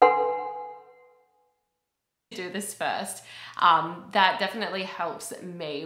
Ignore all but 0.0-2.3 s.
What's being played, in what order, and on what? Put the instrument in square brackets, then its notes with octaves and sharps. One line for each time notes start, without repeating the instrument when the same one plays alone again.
[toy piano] A4 B4 F#5 G#5 C6